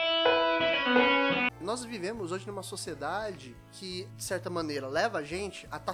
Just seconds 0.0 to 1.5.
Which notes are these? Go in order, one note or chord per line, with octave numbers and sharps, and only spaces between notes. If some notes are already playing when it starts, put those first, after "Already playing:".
Already playing: E4
B4
E4
C#4
B3
C#4 B4
B3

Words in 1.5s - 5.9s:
Nós vivemos hoje numa sociedade que, de certa maneira, leva a gente a estar tá